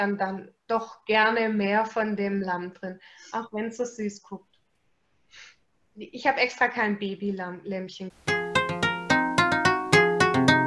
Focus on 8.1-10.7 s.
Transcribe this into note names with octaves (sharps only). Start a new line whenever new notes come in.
F3 G#4
C5
F3
A#4
C4 D#4
F4
D#4
F#4
F3 G#4
F#4
C3
D#4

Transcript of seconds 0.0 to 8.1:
dann, dann doch gerne mehr von dem Lamm drin, auch wenn es so süß guckt. Ich habe extra kein Babylämmchen